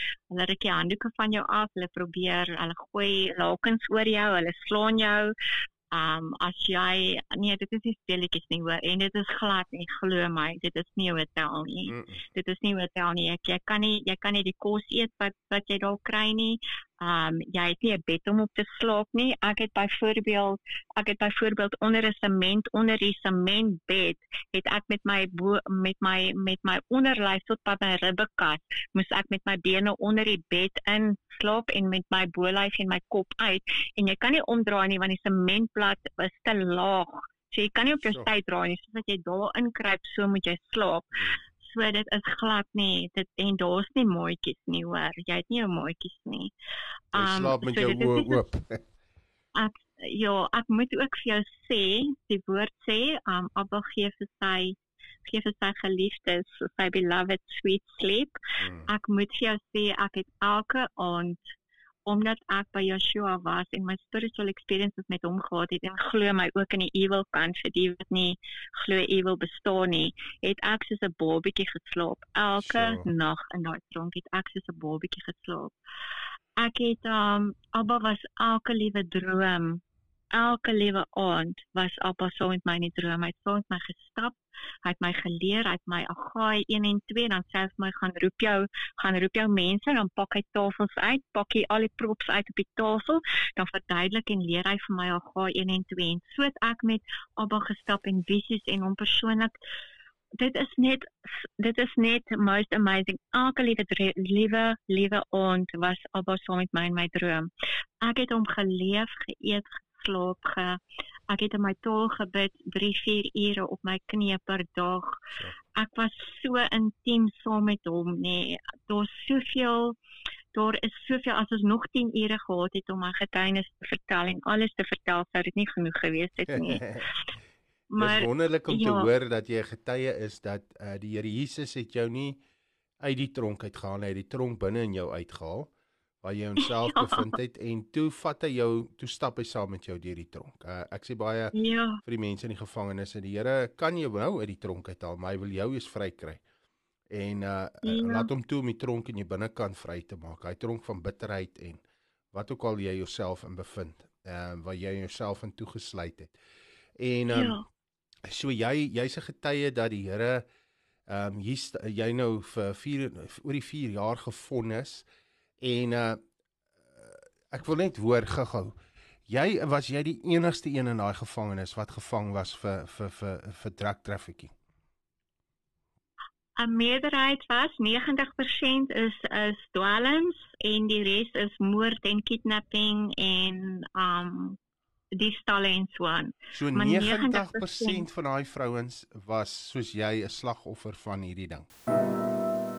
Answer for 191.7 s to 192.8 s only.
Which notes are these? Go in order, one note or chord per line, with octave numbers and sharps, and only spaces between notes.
A#2 G3 B3 D#4 E5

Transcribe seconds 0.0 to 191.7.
Hulle ruk die handdoeke van jou af. Hulle probeer, hulle gooi lakens oor jou. Hulle slaan jou. Ehm um, as jy nee, dit is nie speletjies nie hoor. En dit is glad nie, glo my. Dit is nie 'n hotel nie Mm. dit is nie hotel nie. Ek, jy kan nie jy kan nie die kos eet wat wat jy daar kry nie. Um jy het nie 'n bed om op te slaap nie. Ek het byvoorbeeld ek het byvoorbeeld onder 'n sement onder die sementbed het ek met my bo, met my met my onderlyf tot by my ribbekas moes ek met my bene onder die bed in slaap en met my bolyf en my kop uit en jy kan nie omdraai nie want die sementplat is te laag. So jy kan nie op jou So. sy draai nie. Soos wat jy daar inkruip, so moet jy slaap. So dit is glad nie. Dit en daar's nie maatjies nie hoor. Jy het nie jou maatjies nie. Jy Um, slaap met so jou oë oop. Ja, ek moet ook vir jou sê, die woord sê, um Abba gee vir sy gee vir sy geliefdes, vir sy beloved sweet sleep. Mm. Ek moet vir jou sê ek het elke aand omdat ek by Joshua was en my spiritual experiences met hom gehad het en glo my ook in die evil kant vir die wat nie glo evil bestaan nie, het ek soos 'n babietjie geslaap. Elke So. nag in daai tronk het ek soos 'n babietjie geslaap. Ek het um Abba was elke liewe droom elke liewe aand was Abba saam met my in die droom. Hy het saam met my gestap. Hy het my geleer, hy het my Agai 1 en 2 dan sê hy vir my gaan roep jou, gaan roep jou mense, dan pak hy tafels uit, pak hy al die props uit op die tafel, dan verduidelik en leer hy vir my Agai 1 en 2 en so het ek met Abba gestap en visies en hom persoonlik dit is net dit is net most amazing. Elke liewe liewe liewe aand was Abba saam met my in my droom. Ek het hom geleef, geëet, geslaap, ge ek het in my taal gebid 3-4 ure op my knieë per dag. Ek was so intiem saam met hom, nê. Nee. Daar's soveel daar is soveel as ons nog 10 ure gehad het om my getuienis te vertel en alles te vertel, sou dit nie genoeg gewees het nie. Maar Dis wonderlik om te ja. hoor dat jy 'n getuie is dat uh, die Here Jesus het jou nie uit die tronk uitgehaal, hy het die tronk binne in jou uitgehaal waar jy homself Ja. bevind het en toe vat hy jou, toe stap hy saam met jou deur die tronk. Uh, ek sê baie ja, vir die mense in die gevangenis en die Here kan jou nou uit die tronk uithaal, maar hy wil jou eens vrykry. En uh, Ja. laat hom toe om die tronk in jou binnekant vry te maak. Hy tronk van bitterheid en wat ook al jy jouself in bevind, uh waar jy jouself in toegesluit het. En um, ja. So jy jy's 'n getuie dat die Here ehm um, hier jy nou vir 4 oor die 4 jaar gefonnis en uh ek wil net hoor gou-gou. Jy was jy die enigste een in daai gevangenis wat gevang was vir vir vir vir drug trafficking. 'n meerderheid was 90% is is dwelms en die res is moord en kidnapping en um diefstalle en so aan. So Maar 90% van daai vrouens was soos jy 'n slagoffer van hierdie ding.